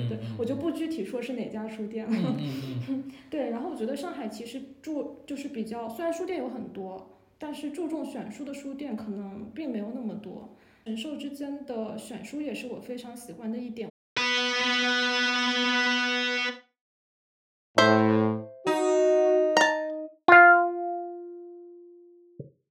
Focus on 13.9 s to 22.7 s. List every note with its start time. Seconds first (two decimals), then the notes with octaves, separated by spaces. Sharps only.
14.17 B3 B4
17.78 A2 C5 E5
18.67 D#4 F#4
19.57 A5 A#5
20.28 F4 F5